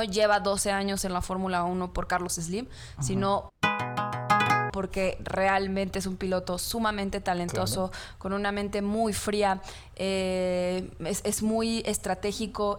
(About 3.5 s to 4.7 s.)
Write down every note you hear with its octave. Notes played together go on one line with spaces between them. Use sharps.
G#3 B4
B2
G#3
B2
G#3 G#4
B4
B2 G#4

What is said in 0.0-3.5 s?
lleva 12 años en la Fórmula 1 por Carlos Slim, sino